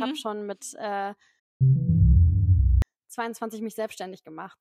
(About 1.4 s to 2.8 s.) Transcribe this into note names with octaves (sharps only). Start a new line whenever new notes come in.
C3
E3
G2
C2
F2
G2
F#2
B1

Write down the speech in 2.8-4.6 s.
22 mich selbstständig gemacht.